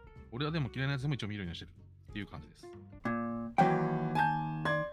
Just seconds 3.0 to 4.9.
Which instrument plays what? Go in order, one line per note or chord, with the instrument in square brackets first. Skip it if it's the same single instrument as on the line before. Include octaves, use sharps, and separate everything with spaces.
[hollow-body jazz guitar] A#2
[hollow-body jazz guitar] D#2 G5 [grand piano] E3 F#3
[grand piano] G#5 A5 G6
D5 C6 G#6